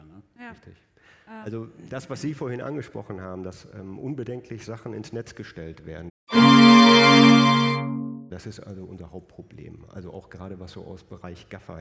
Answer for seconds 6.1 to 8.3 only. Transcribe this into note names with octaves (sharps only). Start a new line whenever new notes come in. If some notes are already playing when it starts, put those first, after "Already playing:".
C#3 A#3 C6 D6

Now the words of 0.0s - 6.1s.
Ne? Ja. Richtig. Also das, was Sie vorhin angesprochen haben, dass ähm, unbedenklich Sachen ins Netz gestellt werden,